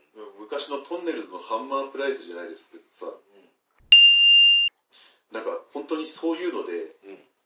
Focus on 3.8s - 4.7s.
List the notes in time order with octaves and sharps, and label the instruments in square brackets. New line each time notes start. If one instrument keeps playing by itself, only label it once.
[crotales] F7